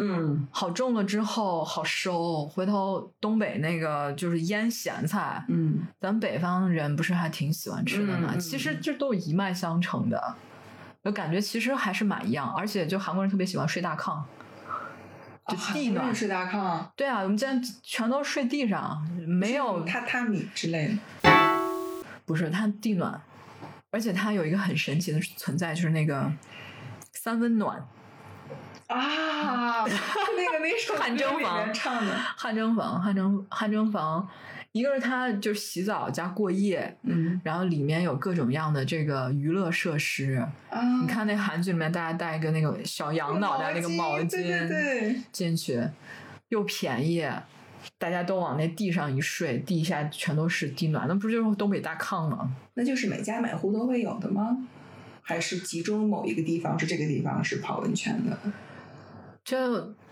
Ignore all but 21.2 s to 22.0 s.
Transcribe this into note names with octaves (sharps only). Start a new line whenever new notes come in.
E4 F#4 A5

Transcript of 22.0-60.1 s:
不是它地暖，而且它有一个很神奇的存在，就是那个三温暖。啊，那个那首汗蒸歌里面房唱的，汗蒸房，汗蒸汗蒸房，一个是它就是洗澡加过夜，嗯然后里面有各种样的这个娱乐设施。啊，你看那韩剧里面，大家带一个那个小羊脑袋那个毛巾对对对，进去，又便宜，大家都往那地上一睡，地下全都是地暖，那不就是东北大炕吗？那就是每家每户都会有的吗？还是集中某一个地方是这个地方是泡温泉的？就